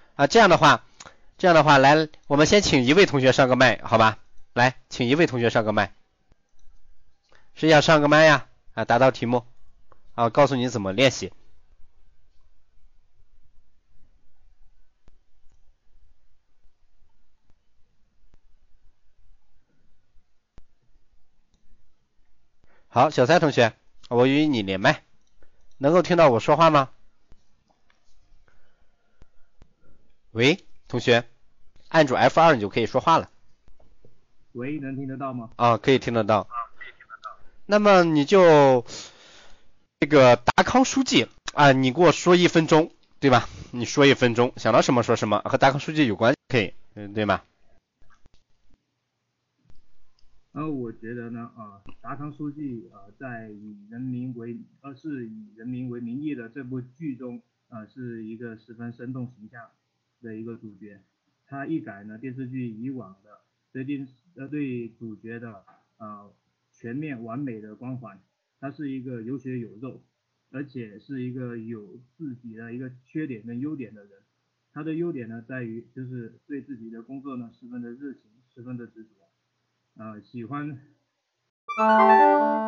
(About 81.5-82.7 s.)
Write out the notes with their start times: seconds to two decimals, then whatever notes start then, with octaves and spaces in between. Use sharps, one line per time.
81.69 D6
81.78 A3 E6
81.89 F#6
81.98 G4 C6
82.09 A5
82.19 D4
82.39 A3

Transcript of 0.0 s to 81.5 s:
啊，这样的话，这样的话，来，我们先请一位同学上个麦，好吧？来，请一位同学上个麦。谁想上个麦呀？啊，答到题目啊，告诉你怎么练习。好，小蔡同学，我与你连麦，能够听到我说话吗？喂，同学，按住 F 二你就可以说话了。喂，能听得到吗？啊，可以听得到。啊，可以听得到。那么你就这个达康书记啊，你给我说一分钟，对吧？你说一分钟，想到什么说什么，和达康书记有关，可以，嗯，对吗？呃，我觉得呢，啊，达康书记啊，在以人民为，呃，是以人民为名义的这部剧中，啊，是一个十分生动形象的一个主角。他一改呢电视剧以往的对电呃对主角的啊全面完美的光环，他是一个有血有肉，而且是一个有自己的一个缺点跟优点的人。他的优点呢在于就是对自己的工作呢十分的热情，十分的执着。呃，喜欢